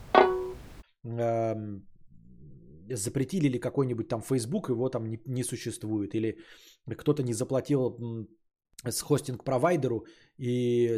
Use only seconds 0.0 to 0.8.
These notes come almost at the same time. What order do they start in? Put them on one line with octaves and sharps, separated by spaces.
F#4 F#3 B4